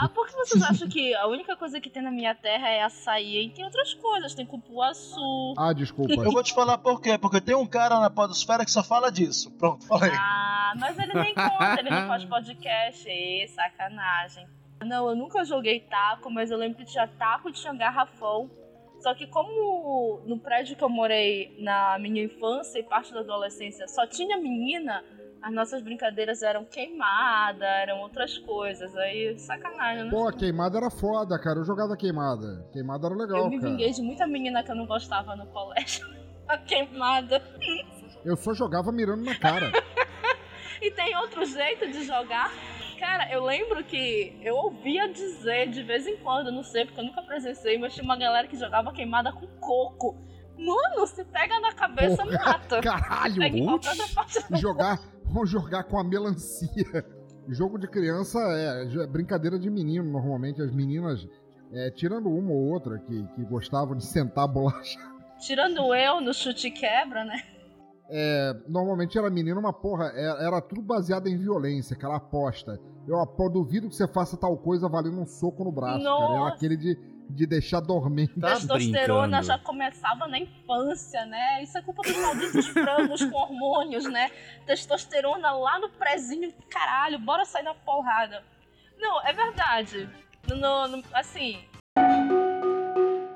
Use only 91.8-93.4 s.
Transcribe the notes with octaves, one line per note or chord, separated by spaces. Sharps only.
C#4 F#5
F#4
F#4
F#4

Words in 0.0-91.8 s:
Ah, por que vocês acham que a única coisa que tem na minha terra é açaí? E tem outras coisas, tem cupuaçu. Ah, desculpa. Eu vou te falar por quê. Porque tem um cara na podosfera que só fala disso. Pronto, falei. Ah, mas ele nem conta, ele não faz podcast. Ê, sacanagem. Não, eu nunca joguei taco, mas eu lembro que tinha taco e tinha garrafão. Só que como no prédio que eu morei na minha infância e parte da adolescência só tinha menina, as nossas brincadeiras eram queimada, eram outras coisas. Aí, sacanagem, né? Pô, queimada era foda, cara. Eu jogava queimada. Queimada era legal, Eu me cara. vinguei de muita menina que eu não gostava no colégio. A queimada. Eu só jogava mirando na cara. e tem outro jeito de jogar. Cara, eu lembro que eu ouvia dizer de vez em quando, não sei, porque eu nunca presenciei, mas tinha uma galera que jogava queimada com coco. Mano, se pega na cabeça, Porra, mata. Caralho, jogar, vamos jogar com a melancia. Jogo de criança é, é brincadeira de menino, normalmente. As meninas, é, tirando uma ou outra que, que gostavam de sentar a bolacha. Tirando eu no chute quebra, né? É, normalmente era menino, uma porra, era, é, era, tudo baseado em violência, aquela aposta. Eu apo, duvido que você faça tal coisa valendo um soco no braço, Nossa. cara. Era aquele de de deixar dormente. Tá Testosterona brincando. já começava na infância, né? Isso é culpa dos malditos frangos com hormônios, né? Testosterona lá no prezinho, caralho, bora sair na porrada. Não, é verdade. No, no, assim,